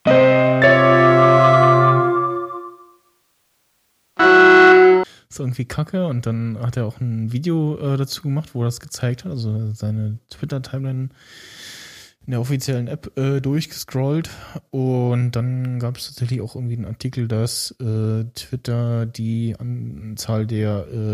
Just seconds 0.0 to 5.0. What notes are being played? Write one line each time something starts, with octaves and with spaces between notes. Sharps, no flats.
C3 C5 D#5
F4 C#5 E5 D6 A6
F#3 E4 F#4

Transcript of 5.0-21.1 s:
Ist irgendwie kacke. Und dann hat er auch ein Video äh, dazu gemacht, wo er das gezeigt hat, also seine Twitter-Timeline in der offiziellen App äh, durchgescrollt und dann gab es tatsächlich auch irgendwie einen Artikel, dass äh, Twitter die Anzahl der